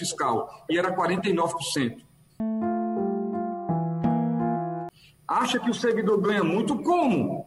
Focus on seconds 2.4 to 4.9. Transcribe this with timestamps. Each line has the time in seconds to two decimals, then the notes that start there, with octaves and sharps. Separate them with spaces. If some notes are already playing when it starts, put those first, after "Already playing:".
Already playing: A3
2.62 F4
2.97 G3
3.33 F4
3.69 E3
4.04 E3 A#3
4.39 F4